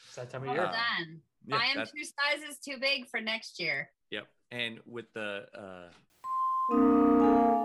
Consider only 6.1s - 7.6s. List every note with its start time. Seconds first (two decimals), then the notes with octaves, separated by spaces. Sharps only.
6.24 C6
6.71 A#3 C4 D4 D#6
7.20 A4 F5 G#5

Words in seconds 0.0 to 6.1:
It's that time of Well year. Uh, done. Yeah, Buy them two sizes too big for next year. yep. And with the uh,